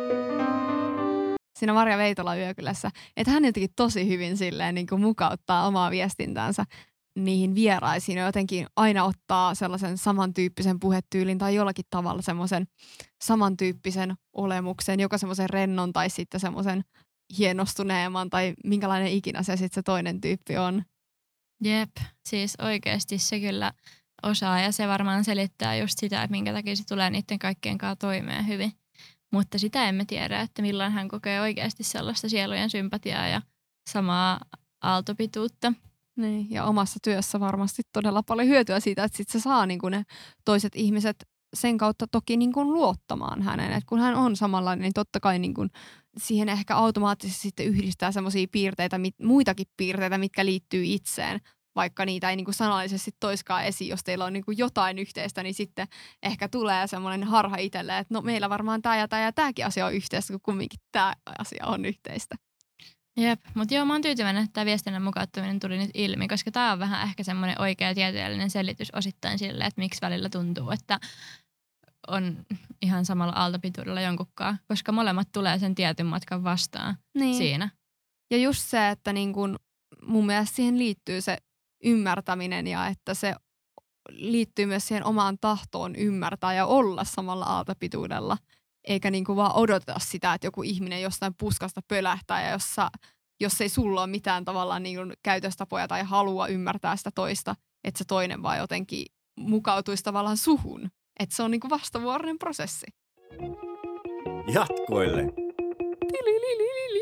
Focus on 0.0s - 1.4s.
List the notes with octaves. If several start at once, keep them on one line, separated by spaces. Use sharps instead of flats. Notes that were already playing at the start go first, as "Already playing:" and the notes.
Already playing: B3 D#5
B3
D4
C4
D4
D4 G4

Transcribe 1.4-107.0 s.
siinä Marja Veitola yökylässä, että hän jotenkin tosi hyvin silleen niin kuin mukauttaa omaa viestintänsä niihin vieraisiin ja jotenkin aina ottaa sellaisen samantyyppisen puhetyylin tai jollakin tavalla semmoisen samantyyppisen olemuksen, joka semmoisen rennon tai sitten semmoisen hienostuneemman tai minkälainen ikinä se sitten se toinen tyyppi on. Jep, siis oikeasti se kyllä osaa ja se varmaan selittää just sitä, että minkä takia se tulee niiden kaikkien kanssa toimeen hyvin. Mutta sitä emme tiedä, että milloin hän kokee oikeasti sellaista sielujen sympatiaa ja samaa aaltopituutta. Niin, ja omassa työssä varmasti todella paljon hyötyä siitä, että sit se saa niin ne toiset ihmiset sen kautta toki niin kuin luottamaan hänen. Et kun hän on samanlainen, niin totta kai niin kuin siihen ehkä automaattisesti sitten yhdistää semmoisia piirteitä, mit, muitakin piirteitä, mitkä liittyy itseen vaikka niitä ei niin kuin sanallisesti toiskaan esiin, jos teillä on niin kuin jotain yhteistä, niin sitten ehkä tulee semmoinen harha itselle, että no meillä varmaan tämä ja tämä ja tämäkin asia on yhteistä, kun kumminkin tämä asia on yhteistä. Jep, mutta joo, mä oon tyytyväinen, että tämä viestinnän mukauttaminen tuli nyt ilmi, koska tämä on vähän ehkä semmoinen oikea tieteellinen selitys osittain sille, että miksi välillä tuntuu, että on ihan samalla aaltopituudella jonkunkaan, koska molemmat tulee sen tietyn matkan vastaan niin. siinä. Ja just se, että niin kun mun mielestä siihen liittyy se ymmärtäminen ja että se liittyy myös siihen omaan tahtoon ymmärtää ja olla samalla aaltopituudella. Eikä niinku vaan odoteta sitä, että joku ihminen jostain puskasta pölähtää ja jos, sä, jos ei sulla ole mitään tavallaan niinku käytöstapoja tai halua ymmärtää sitä toista, että se toinen vaan jotenkin mukautuisi tavallaan suhun. Että se on niinku vastavuoroinen prosessi. Jatkoille.